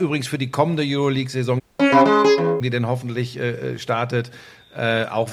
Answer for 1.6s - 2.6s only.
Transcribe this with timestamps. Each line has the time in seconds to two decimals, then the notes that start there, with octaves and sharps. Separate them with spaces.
1.79 C#4
1.92 C3
2.06 G#3
2.24 G#4
2.38 E2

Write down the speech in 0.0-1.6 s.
übrigens für die kommende Euroleague-Saison,